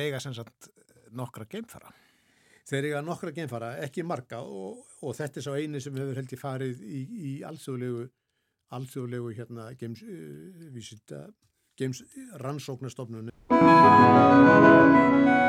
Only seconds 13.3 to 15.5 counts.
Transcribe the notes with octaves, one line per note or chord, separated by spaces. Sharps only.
B3 E4
E3
G#5
G#2 B3
B2 B3
B2 C#4
C#3 B4
E3 G#3
E4 B4
C#4 E4
B3 E5
C#4
F#5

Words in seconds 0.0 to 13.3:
eiga sagt nokkra geimfara. Þeir eiga nokkra geimfara, ekki marga og, og þetta er sá eini sem hefur held í farið í, í alþjóðlegu, alþjóðlegu hérna geims, uh, vísita, geims rannsóknastofnun